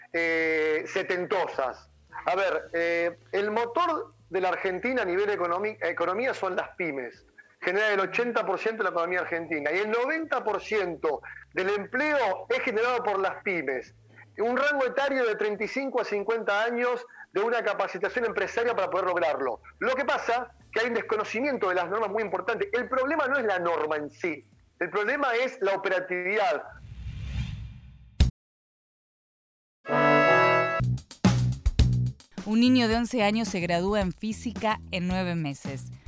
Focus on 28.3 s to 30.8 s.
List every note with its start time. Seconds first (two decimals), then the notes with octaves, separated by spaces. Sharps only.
29.90 D3 B3 C#5 E5
30.26 B2 E3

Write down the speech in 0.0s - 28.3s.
eh, setentosas. A ver, eh, el motor de la Argentina a nivel economía son las pymes. Genera el 80% de la economía argentina y el 90% del empleo es generado por las pymes un rango etario de 35 a 50 años de una capacitación empresaria para poder lograrlo. Lo que pasa que hay un desconocimiento de las normas muy importante. El problema no es la norma en sí, el problema es la operatividad.